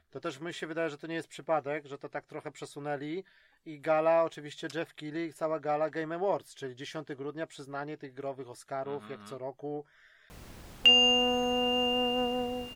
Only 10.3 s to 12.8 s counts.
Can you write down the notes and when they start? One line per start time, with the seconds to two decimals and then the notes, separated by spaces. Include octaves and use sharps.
10.86 B3 F7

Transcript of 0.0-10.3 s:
To też mi się wydaje, że to nie jest przypadek, że to tak trochę przesunęli. I gala, oczywiście Jeff Keighley i cała gala Game Awards, czyli 10 grudnia przyznanie tych growych Oscarów, Mhm. jak co roku.